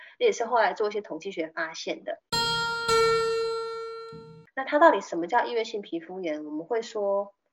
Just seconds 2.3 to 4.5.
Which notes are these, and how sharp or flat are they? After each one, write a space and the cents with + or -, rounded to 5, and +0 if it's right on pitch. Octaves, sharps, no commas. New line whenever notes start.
A#4 -10
A#4 -45